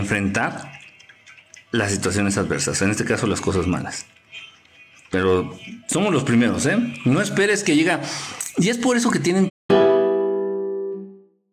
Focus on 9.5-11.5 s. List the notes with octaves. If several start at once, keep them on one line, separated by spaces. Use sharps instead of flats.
G3 B3 E4 G#4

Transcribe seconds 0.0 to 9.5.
enfrentar las situaciones adversas, en este caso las cosas malas. Pero somos los primeros, ¿eh? No esperes que llega. Y es por eso que tienen